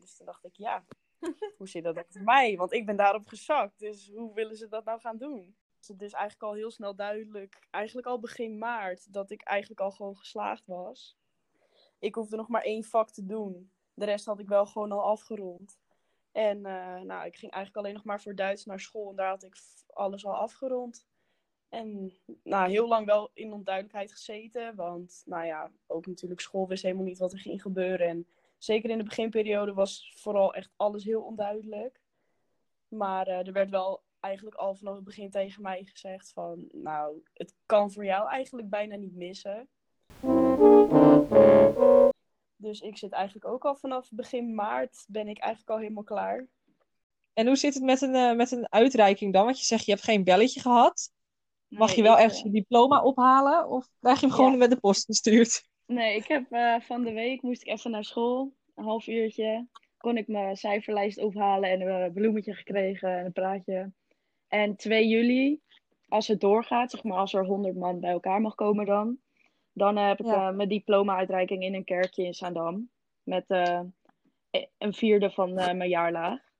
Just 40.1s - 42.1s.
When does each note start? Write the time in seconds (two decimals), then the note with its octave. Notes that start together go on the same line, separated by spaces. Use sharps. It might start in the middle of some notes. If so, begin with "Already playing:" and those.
40.25 F#2 C4 E4
40.58 A#3 D4 G#4
40.89 D3 D#3 C4 D4 E4
41.31 D2 A2 G#3 C#5
41.76 B3 A#4 C5 C#5